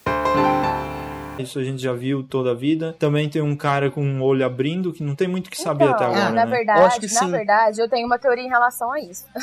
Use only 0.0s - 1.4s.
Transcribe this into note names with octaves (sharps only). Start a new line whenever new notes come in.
D2 C5
C5
D3 G3 C4 A5
G5
D2 A5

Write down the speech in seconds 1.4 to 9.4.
Isso a gente já viu toda a vida. Também tem um cara com um olho abrindo, que não tem muito o que saber Então, até agora, na né? verdade, Eu acho que na sim. verdade, eu tenho uma teoria em relação a isso.